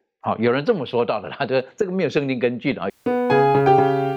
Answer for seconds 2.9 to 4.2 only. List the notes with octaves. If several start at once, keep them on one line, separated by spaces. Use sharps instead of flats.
B3
C#3 G#4 G#5
C#3
G4 G5
C#3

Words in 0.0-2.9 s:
好，有人这么说到的，他 这这个没有圣经根据的啊。